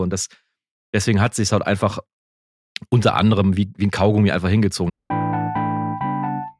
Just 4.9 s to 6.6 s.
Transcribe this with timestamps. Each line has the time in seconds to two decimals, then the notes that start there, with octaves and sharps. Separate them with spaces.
5.10 A2 E3 A3 D4 G5 B5
5.33 F#5 A5
5.55 A2 E3 A3 D4 G5 B5
6.01 C#3 G3 B3 D4 G5 B5
6.23 F#5 A5